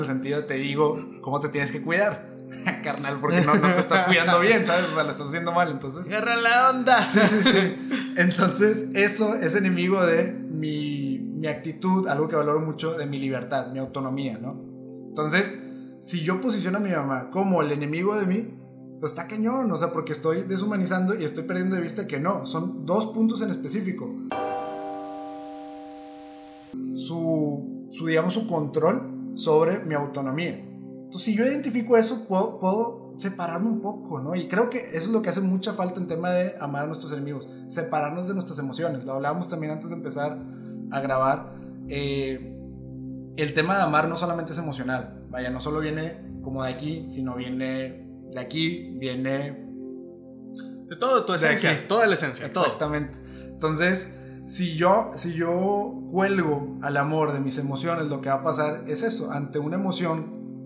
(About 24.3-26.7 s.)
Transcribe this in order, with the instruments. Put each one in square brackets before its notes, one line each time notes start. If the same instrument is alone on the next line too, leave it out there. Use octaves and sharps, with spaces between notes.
[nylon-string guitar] D4 F5 [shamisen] G4 [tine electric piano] B4 D#5 G5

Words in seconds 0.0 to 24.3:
sentido de te digo cómo te tienes que cuidar. carnal, porque no, no, te estás cuidando bien, ¿sabes? O sea, lo estás haciendo mal, entonces. Agarra la onda. Sí, sí, sí. Entonces, eso es enemigo de mi, mi actitud, algo que valoro mucho, de mi libertad, mi autonomía, ¿no? Entonces, si yo posiciono a mi mamá como el enemigo de mí, pues está cañón, o sea, porque estoy deshumanizando y estoy perdiendo de vista que no, son dos puntos en específico.